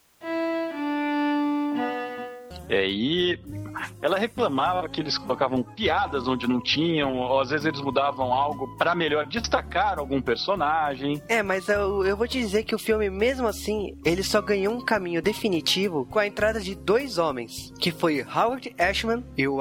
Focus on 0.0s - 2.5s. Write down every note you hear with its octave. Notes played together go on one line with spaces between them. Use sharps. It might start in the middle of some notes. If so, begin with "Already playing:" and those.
E4
D4
B3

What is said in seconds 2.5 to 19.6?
É, e ela reclamava que eles colocavam piadas onde não tinham, ou às vezes eles mudavam algo pra melhor destacar algum personagem. É, mas eu, eu vou te dizer que o filme, mesmo assim, ele só ganhou um caminho definitivo com a entrada de dois homens, que foi Howard Ashman e o